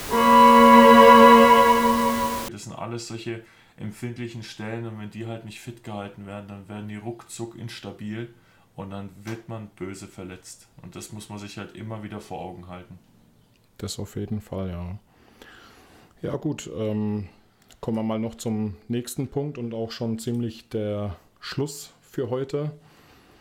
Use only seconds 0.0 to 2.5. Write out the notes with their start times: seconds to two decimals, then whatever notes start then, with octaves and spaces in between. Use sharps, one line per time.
0.13 A#3 C#5 B5